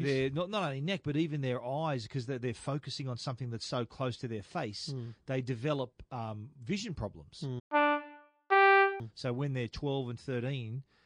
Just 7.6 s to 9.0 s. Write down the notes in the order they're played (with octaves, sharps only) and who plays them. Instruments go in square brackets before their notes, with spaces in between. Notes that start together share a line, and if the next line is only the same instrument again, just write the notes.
[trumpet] D4
G4